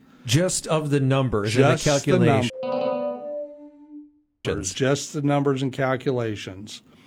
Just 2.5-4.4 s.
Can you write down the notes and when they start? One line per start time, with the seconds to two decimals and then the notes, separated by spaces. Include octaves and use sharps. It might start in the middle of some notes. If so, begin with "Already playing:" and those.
Already playing: C5
2.62 B3 D5
2.72 C4
2.81 B3
2.91 D5
3.20 D4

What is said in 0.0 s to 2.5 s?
Just of the numbers just and the calculations.